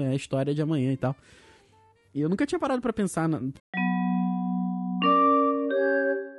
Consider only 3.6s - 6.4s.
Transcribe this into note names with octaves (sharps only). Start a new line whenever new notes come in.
F#3 B3
C#4 A#4 D5 D6
C#4 G4 C#5 G6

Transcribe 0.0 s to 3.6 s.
É a história de amanhã e tal. E eu nunca tinha parado pra pensar na-